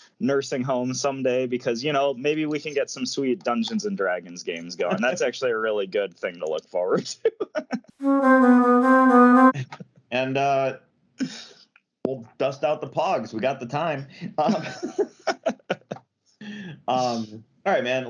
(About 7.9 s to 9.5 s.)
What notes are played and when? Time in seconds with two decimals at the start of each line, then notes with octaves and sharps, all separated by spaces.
8.01 C#4
8.21 C4
8.41 B3
8.62 B3
8.81 C4
9.08 B3
9.35 C4